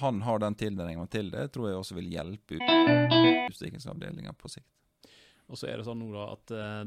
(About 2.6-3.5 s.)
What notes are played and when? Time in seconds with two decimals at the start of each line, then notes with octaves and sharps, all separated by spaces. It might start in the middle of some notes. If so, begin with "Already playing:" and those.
Already playing: B3
2.68 E4
2.87 B2 D4
3.11 E4
3.24 B3